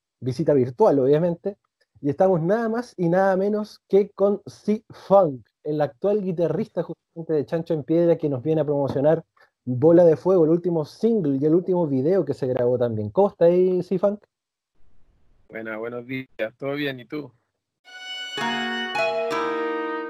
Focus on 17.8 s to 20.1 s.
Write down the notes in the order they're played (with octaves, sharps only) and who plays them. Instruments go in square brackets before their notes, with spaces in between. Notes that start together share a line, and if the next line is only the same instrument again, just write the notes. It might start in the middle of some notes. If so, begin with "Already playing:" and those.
[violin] F#5 F#6
[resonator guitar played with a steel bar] A#3 G#4 [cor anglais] F#4
[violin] A#3 [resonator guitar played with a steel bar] E5 G#5
[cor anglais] D#4 [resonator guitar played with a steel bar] E4 G4